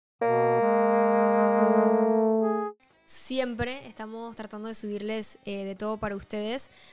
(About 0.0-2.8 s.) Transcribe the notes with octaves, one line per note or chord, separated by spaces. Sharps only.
B2 A#3
G#3
A3
G#4